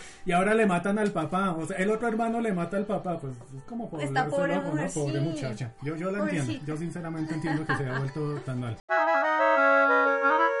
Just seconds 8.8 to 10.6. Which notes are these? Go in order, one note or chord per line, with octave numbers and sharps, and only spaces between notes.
F#4 E5 G#5
D#4
E4 E5 G#5
C#4
D#4 D#5 F#5
C#5 E5
C#4
B4 D#5
A#4 C#5
C#4
D#4
E4